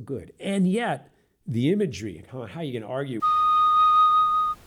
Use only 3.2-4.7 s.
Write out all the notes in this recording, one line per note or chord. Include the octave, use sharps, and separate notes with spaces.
D#6